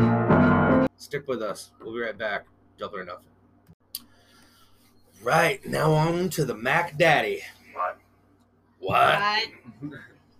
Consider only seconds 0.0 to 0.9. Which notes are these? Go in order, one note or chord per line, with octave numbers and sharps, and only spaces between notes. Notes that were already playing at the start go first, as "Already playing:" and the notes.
Already playing: A#1 A#2 A3
G1 F#2 D#3 A3 D#4
A3 C4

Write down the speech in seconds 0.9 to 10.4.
Stick with us. We'll be right back. Double or nothing. Right now on to the Mac Daddy. What? What? What?